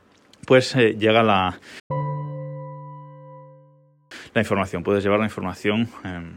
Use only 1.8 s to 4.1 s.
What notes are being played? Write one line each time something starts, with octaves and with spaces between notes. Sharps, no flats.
D3 C5 B5